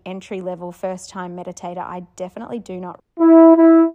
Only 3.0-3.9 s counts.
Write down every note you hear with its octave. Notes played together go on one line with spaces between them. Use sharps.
E4
E4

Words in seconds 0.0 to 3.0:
entry level first time meditator, I definitely do not